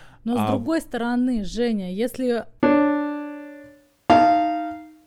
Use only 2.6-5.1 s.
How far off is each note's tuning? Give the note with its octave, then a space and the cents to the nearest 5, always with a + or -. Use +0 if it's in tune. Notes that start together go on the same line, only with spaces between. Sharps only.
D4 +0 C#5 +0
D#4 +0 F5 -10 A5 +5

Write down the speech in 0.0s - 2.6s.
Но а... с другой стороны, Женя, если